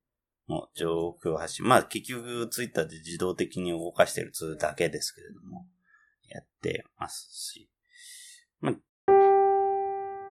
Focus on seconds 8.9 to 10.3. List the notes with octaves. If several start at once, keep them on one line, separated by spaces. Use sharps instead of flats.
G4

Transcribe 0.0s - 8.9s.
の状況発信。まあ結局 Twitter で自動的に動かしてるツールだけですけれども、やってますし。まあ、